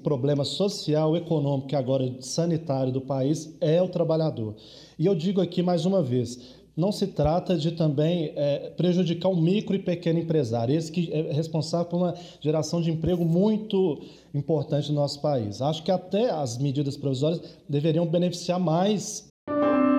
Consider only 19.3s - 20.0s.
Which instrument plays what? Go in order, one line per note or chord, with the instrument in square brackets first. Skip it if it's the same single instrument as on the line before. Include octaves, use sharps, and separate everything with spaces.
[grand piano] D4
C4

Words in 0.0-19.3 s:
problema social, econômico e agora sanitário do país é o trabalhador. E eu digo aqui mais uma vez: não se trata de também é, prejudicar o micro e pequeno empresário, esse que é responsável por uma geração de emprego muito importante no nosso país. Acho que até as medidas provisórias deveriam beneficiar mais